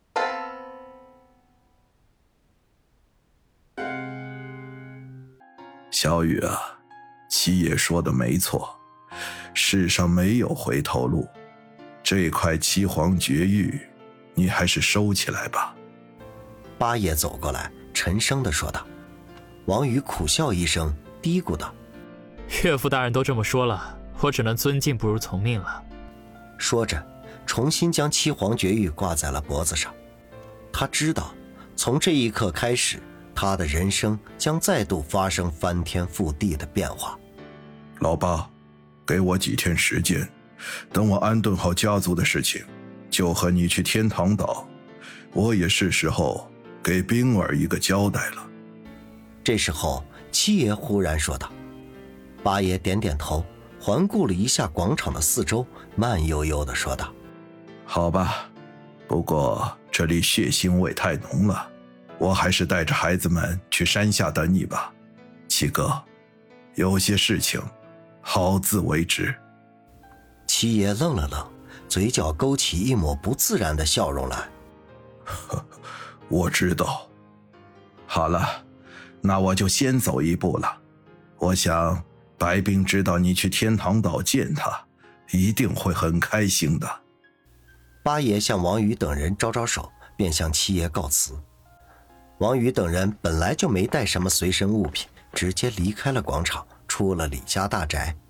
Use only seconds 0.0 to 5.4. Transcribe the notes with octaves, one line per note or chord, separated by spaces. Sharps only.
B3 C4 A4 F5 A5
C3 G#3 G4 F5 F#5